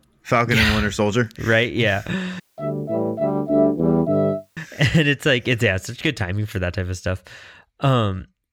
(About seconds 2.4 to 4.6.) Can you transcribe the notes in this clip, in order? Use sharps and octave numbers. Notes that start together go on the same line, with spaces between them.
D2 D3 G3 E5
A2 E3 G3 E5
D2 D3 G3 E5
D2 D3 G3 E5
E2 E3 G3
G2 D3 G3 E5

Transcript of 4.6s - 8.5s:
And it's like it's yeah such good timing for that type of stuff. Um